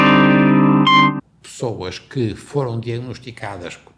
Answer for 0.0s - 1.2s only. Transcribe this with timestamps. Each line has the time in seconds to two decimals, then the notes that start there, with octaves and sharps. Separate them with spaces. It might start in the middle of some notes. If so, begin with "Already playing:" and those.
Already playing: D3 G3 C4 D#4 D5
0.87 C6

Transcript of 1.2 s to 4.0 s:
pessoas que foram diagnosticadas